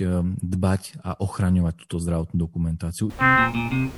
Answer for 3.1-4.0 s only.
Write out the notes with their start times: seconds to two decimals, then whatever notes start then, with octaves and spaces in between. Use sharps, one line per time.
3.21 C3 C4
3.38 A#2
3.55 A#2
3.71 C3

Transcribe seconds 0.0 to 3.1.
eh, dbať a ochraňovať túto zdravotnú dokumentáciu,